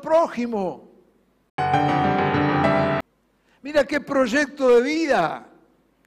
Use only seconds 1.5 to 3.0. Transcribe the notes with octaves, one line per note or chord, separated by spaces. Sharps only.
F#1 F#5
D3 G5
F2 F#5
G3
F#1
D3
F2
G3 E5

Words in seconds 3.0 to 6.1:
Mira qué proyecto de vida,